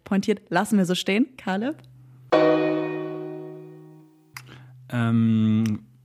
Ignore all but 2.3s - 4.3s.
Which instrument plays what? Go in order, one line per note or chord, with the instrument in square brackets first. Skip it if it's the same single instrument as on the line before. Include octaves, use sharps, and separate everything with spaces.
[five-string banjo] D#3 F#4 B4 D#5